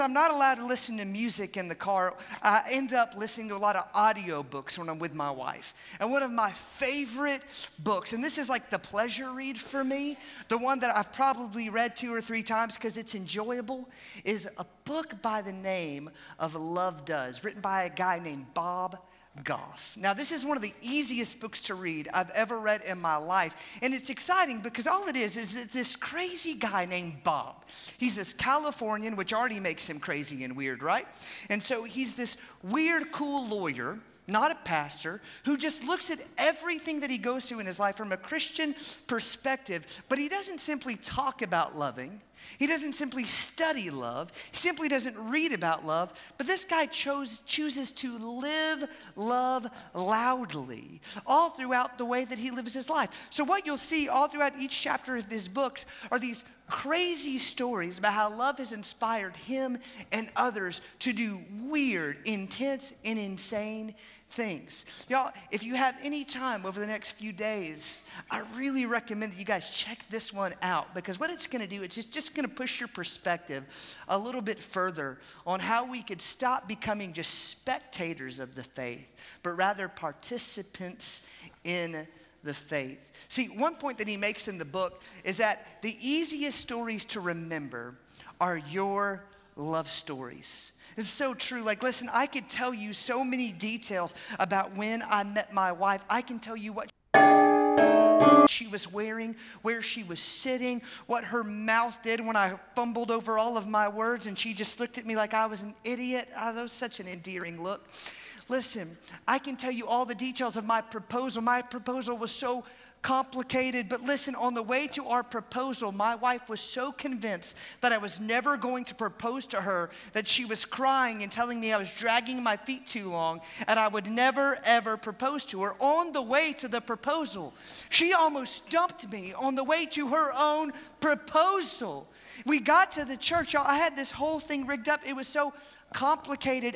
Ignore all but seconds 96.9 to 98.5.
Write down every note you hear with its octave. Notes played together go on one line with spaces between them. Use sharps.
D4 G#4 D#5 G5
A3 D#4 D5
C#4 D4 G#4